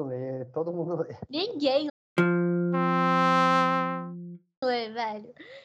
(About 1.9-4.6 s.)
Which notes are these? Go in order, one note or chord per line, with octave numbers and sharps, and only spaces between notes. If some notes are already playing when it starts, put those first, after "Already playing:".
F3
C4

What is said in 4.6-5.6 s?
lê, velho.